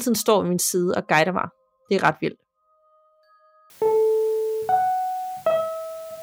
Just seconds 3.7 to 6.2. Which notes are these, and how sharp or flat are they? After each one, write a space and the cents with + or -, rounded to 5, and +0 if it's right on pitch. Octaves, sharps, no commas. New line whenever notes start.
A4 -5
F#5 +5
E5 -30